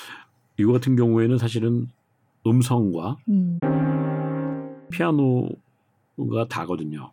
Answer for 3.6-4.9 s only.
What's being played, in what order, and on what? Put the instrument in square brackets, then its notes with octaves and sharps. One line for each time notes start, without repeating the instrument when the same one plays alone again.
[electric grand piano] D#3 C4 C#4 G4